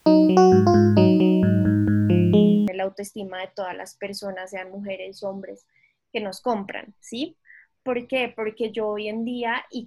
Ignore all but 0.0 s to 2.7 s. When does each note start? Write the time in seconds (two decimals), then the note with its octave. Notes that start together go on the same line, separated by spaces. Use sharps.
0.06 F#3 D#4
0.29 F#3
0.37 F#4
0.52 G#2
0.67 F4
0.74 G#2
0.97 F#3 D#4
1.20 F#3
1.43 G#2
1.65 G#2
1.88 G#2
2.10 F3
2.33 G#3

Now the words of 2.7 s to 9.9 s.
el autoestima de todas las personas, sean mujeres, hombres, que nos compran, ¿sí? ¿Por qué? Porque yo hoy en día, y